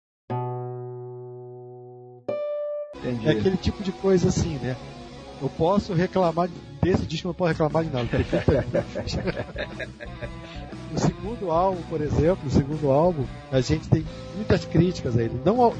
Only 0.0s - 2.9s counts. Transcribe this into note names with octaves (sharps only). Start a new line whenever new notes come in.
B2
D5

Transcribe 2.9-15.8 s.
Entendi. É aquele tipo de coisa assim, né? Eu posso reclamar desse disco, não posso reclamar de nada. porque o segundo álbum, por exemplo, o segundo álbum, a gente tem muitas críticas a ele, não ao,